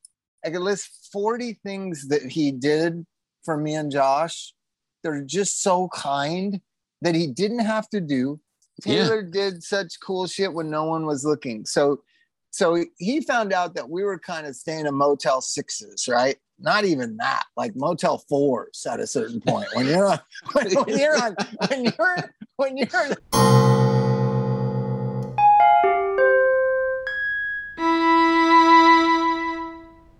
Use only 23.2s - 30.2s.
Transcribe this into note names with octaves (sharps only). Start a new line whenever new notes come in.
C2 B2 C6 C#6
G#5
F5
G4
C5
G#6
E4 B5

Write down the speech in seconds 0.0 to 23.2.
I could list 40 things that he did for me and Josh. They're just so kind that he didn't have to do. Taylor did such cool shit when no one was looking. So so he found out that we were kind of staying in Motel Sixes, right? Not even that, like Motel Fours at a certain point. When you're on, when, when you're on, when you're when you're